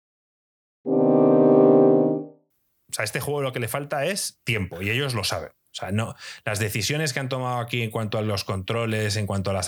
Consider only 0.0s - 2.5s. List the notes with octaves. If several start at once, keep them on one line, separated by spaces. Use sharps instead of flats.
C3 D#3 B3 C4 D4 G4